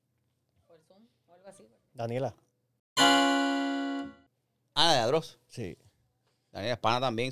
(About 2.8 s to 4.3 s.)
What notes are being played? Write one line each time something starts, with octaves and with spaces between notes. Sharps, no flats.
C#4 F4 B4 D5 C6